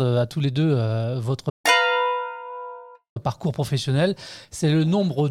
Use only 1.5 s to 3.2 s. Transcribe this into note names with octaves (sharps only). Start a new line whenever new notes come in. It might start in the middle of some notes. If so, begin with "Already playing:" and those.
B4 F5 A#5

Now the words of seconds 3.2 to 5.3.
parcours professionnel, c'est le nombre